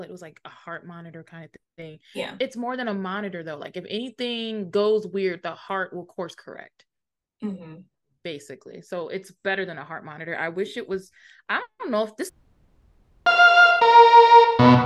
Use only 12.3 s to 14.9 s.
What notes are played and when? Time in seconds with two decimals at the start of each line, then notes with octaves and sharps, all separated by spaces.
13.26 F5
13.81 A#4
14.59 B2